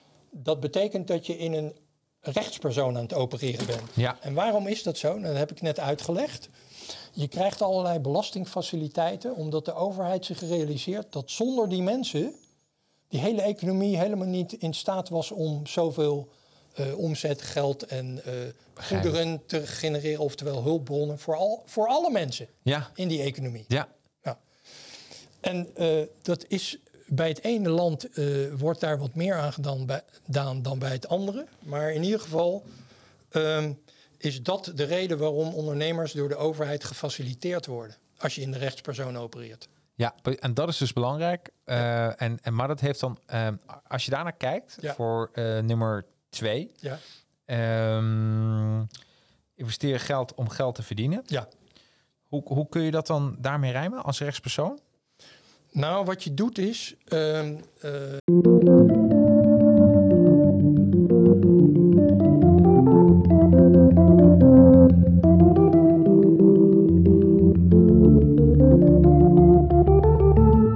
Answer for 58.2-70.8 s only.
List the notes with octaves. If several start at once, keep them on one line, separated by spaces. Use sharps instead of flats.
F3
F3 A#3
F3 C4
A2
E4
A2
A2 D4
A2
A2
A2
G2
G2
F3
D3
G2
D3
G2
F3
F3 A#3
G2
F3
D3
F3
G2
D4
G2
D3 E4
F2 F4
F3
G4
C3
A4
F3
F2
F2
E4
F2
C4
F3
F2 C4
F2
E4
F3
D4
F2
C3 C4
F2
F2
F2
F2
F2 E4
E3 F4
E3 G4
E3 E4
E3
E3 G3
E3
E3 G3
E3
E3
F2
E3 G3
E3
F2
F2
F3 A3
D2
D3
D3
D2 A#3
D3
C4
F3
D4
D2
D3 F4
F3
D2 F4
D2
D2 F4
D2 G4
D2 A4
D2 G4
A2 A4
A2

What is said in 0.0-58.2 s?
Dat betekent dat je in een rechtspersoon aan het opereren bent. Ja. En waarom is dat zo? Nou, dat heb ik net uitgelegd. Je krijgt allerlei belastingfaciliteiten, omdat de overheid zich realiseert dat zonder die mensen die hele economie helemaal niet in staat was om zoveel eh, omzet, geld en eh, goederen te genereren, oftewel hulpbronnen voor, al, voor alle mensen ja, in die economie. Ja. En eh, dat is bij het ene land eh, wordt daar wat meer aan gedaan bij, daan dan bij het andere. Maar in ieder geval ehm, is dat de reden waarom ondernemers door de overheid gefaciliteerd worden. Als je in de rechtspersoon opereert. ja. En dat is dus belangrijk. Eh, en, en, maar dat heeft dan, ehm, als je daarnaar kijkt, Ja. voor nummer twee. Ja. ehm, investeren geld om geld te verdienen. ja. Hoe, hoe kun je dat dan daarmee rijmen als rechtspersoon? Nou, wat je doet is, ehm, eh,